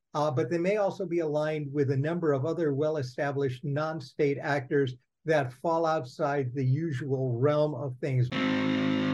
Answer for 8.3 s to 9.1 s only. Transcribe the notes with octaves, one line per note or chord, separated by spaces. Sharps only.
G#2 C4